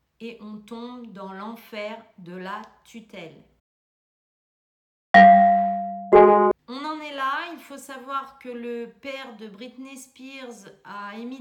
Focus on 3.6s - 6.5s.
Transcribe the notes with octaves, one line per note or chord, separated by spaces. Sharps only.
G3 F5
G#3 F#4 A4 G#5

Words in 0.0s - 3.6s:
et on tombe dans l'enfer de la tutelle.